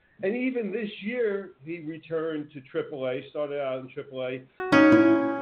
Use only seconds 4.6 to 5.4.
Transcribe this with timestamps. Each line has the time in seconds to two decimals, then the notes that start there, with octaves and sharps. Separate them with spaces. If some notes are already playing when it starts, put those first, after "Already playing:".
Already playing: F#4
4.72 C#4 D#4
4.92 E4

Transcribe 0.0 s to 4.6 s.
And even this year, he returned to triple A, started out in triple A,